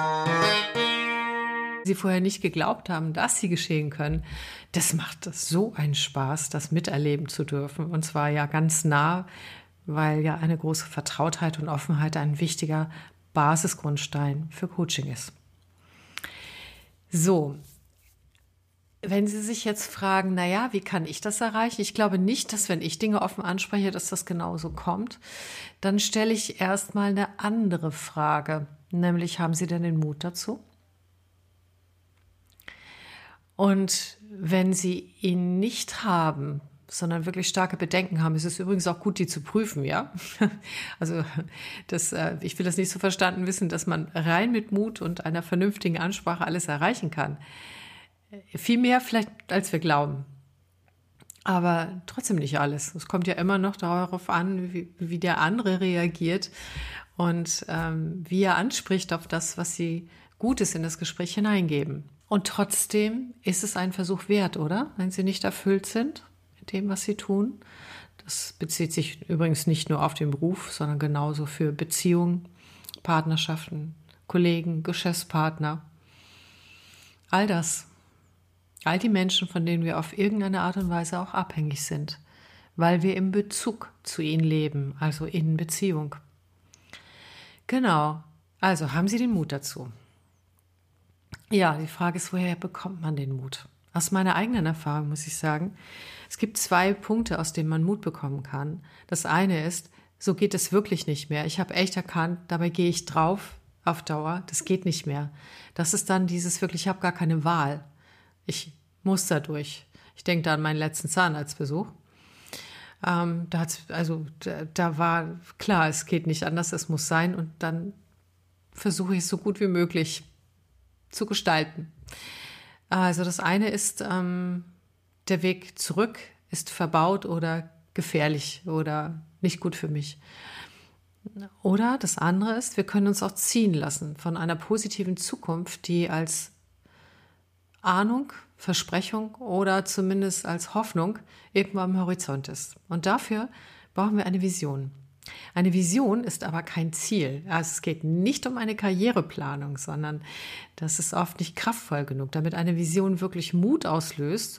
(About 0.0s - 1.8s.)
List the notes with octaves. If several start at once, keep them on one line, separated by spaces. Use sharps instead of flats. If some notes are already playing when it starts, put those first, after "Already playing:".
Already playing: D#3
E3
G#3
A#3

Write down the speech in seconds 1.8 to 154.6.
sie vorher nicht geglaubt haben, dass sie geschehen können. Das macht so einen Spaß, das miterleben zu dürfen und zwar ja ganz nah, weil ja eine große Vertrautheit und Offenheit ein wichtiger Basisgrundstein für Coaching ist. So, wenn Sie sich jetzt fragen, na ja, wie kann ich das erreichen? Ich glaube nicht, dass wenn ich Dinge offen anspreche, dass das genauso kommt. Dann stelle ich erstmal eine andere Frage, nämlich haben Sie denn den Mut dazu? Und wenn Sie ihn nicht haben, sondern wirklich starke Bedenken haben, ist es übrigens auch gut, die zu prüfen, ja. Also das, äh, ich will das nicht so verstanden wissen, dass man rein mit Mut und einer vernünftigen Ansprache alles erreichen kann. Viel mehr vielleicht, als wir glauben. Aber trotzdem nicht alles. Es kommt ja immer noch darauf an, wie, wie der andere reagiert und ähm, wie er anspricht auf das, was sie Gutes in das Gespräch hineingeben. Und trotzdem ist es ein Versuch wert, oder? Wenn sie nicht erfüllt sind dem, was sie tun. Das bezieht sich übrigens nicht nur auf den Beruf, sondern genauso für Beziehungen, Partnerschaften, Kollegen, Geschäftspartner. All das All die Menschen, von denen wir auf irgendeine Art und Weise auch abhängig sind, weil wir im Bezug zu ihnen leben, also in Beziehung. Genau. Also haben Sie den Mut dazu? Ja, die Frage ist, woher bekommt man den Mut? Aus meiner eigenen Erfahrung muss ich sagen, es gibt zwei Punkte, aus denen man Mut bekommen kann. Das eine ist, so geht es wirklich nicht mehr. Ich habe echt erkannt, dabei gehe ich drauf auf Dauer, das geht nicht mehr. Das ist dann dieses wirklich, ich habe gar keine Wahl. Ich muss da durch. Ich denke da an meinen letzten Zahnarztbesuch. Ähm, da hat's, also da, da war klar, es geht nicht anders, es muss sein und dann versuche ich es so gut wie möglich zu gestalten. Also das eine ist, ähm, der Weg zurück ist verbaut oder gefährlich oder nicht gut für mich. Oder das andere ist, wir können uns auch ziehen lassen von einer positiven Zukunft, die als Ahnung, Versprechung oder zumindest als Hoffnung irgendwo am Horizont ist. Und dafür brauchen wir eine Vision. Eine Vision ist aber kein Ziel. Es geht nicht um eine Karriereplanung, sondern das ist oft nicht kraftvoll genug, damit eine Vision wirklich Mut auslöst